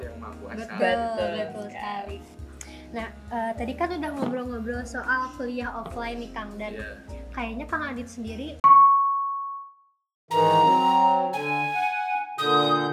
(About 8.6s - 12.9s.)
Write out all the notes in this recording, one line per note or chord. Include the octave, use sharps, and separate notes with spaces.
C#6
G#2 D#3 E3 A#5
F#3 C4
D3 G#5
F#5
A#2 D3 D#6 G6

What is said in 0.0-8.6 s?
yang maha kuasa Betul, Betul betul sekali. Nah, eh, tadi kan udah ngobrol-ngobrol soal kuliah offline nih Kang dan Iya, kayaknya Kang Adit sendiri